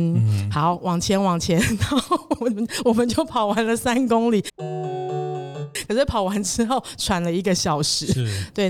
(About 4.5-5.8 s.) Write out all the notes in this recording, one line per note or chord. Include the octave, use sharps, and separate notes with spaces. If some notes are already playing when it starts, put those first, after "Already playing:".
D#3 F#4
C#3
D3
C#3
D3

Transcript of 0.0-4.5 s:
嗯，好，往前往前，然后我们我们就跑完了三公里。